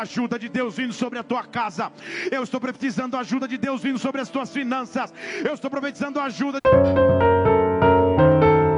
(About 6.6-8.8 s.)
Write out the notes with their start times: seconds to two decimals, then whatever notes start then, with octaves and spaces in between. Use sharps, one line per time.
6.65 C5
6.72 F#2 C#5
6.96 C5
7.09 F#2
7.20 A#4
7.45 F#2 A4
7.82 F#2 A#4
8.17 D#3 C5
8.42 A4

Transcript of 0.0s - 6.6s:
a ajuda de Deus vindo sobre a tua casa. Eu estou profetizando a ajuda de Deus vindo sobre as tuas finanças. Eu estou profetizando a ajuda